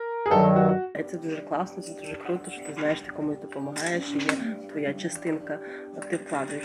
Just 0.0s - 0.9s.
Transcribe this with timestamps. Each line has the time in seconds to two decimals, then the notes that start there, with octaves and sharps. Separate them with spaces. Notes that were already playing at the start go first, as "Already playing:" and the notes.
Already playing: A#4
0.26 G#4
0.30 G2 D#3 F#3 A4
0.56 F#4
0.69 F#4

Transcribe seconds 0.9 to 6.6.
і це дуже класно, це дуже круто, що ти знаєш, ти комусь допомагаєш, і є твоя частинка, ти вкладаєш